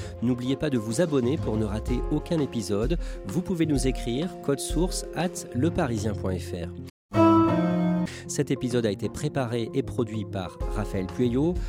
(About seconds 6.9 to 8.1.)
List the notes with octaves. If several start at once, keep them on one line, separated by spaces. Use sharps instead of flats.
G#2 E4
F3 D#4